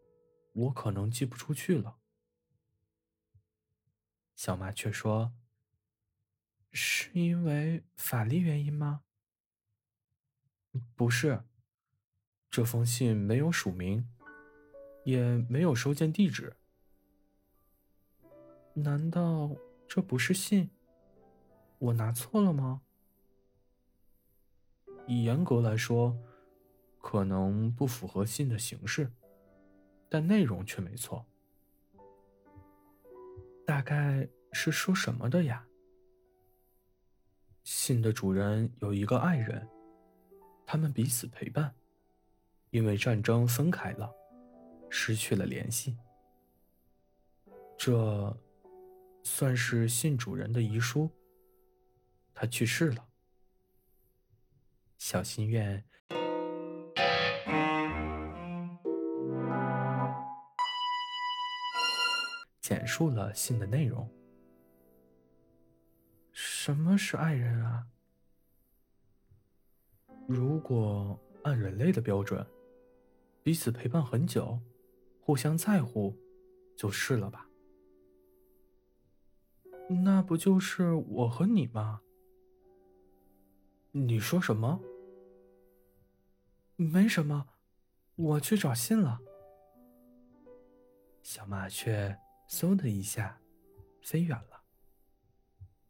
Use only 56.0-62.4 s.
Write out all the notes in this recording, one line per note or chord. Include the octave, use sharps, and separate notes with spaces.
F3 D#4 B4
E3 G3 G#4 B4 C#5 F5 G5 A6
D#3
D#2
F3
E4 G4 A#4
C3 G3 B3
G#5 E6 F#6
G5 G#5 B5
B5
F6